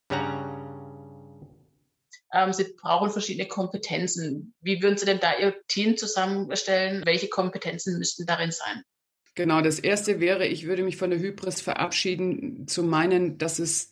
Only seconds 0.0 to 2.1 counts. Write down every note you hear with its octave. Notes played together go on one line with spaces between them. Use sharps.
G2 C#3 G3 C#4 F#5 A#5